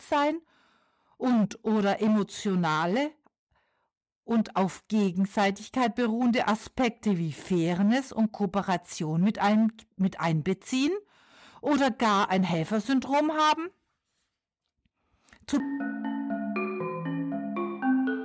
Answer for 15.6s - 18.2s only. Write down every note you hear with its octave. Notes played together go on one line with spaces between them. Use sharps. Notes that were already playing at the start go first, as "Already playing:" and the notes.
Already playing: C#4
A3
C#4
G#3
F#4
E3
C#4
G#3
F4
C4
A4